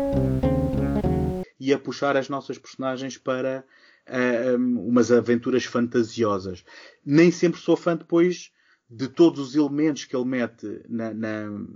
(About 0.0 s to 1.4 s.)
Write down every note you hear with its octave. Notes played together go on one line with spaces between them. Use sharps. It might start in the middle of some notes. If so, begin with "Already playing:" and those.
Already playing: C#4
C2 C3
D#2 C#3 C4
C#2 C#3
G#3
D#2 C#3 F#3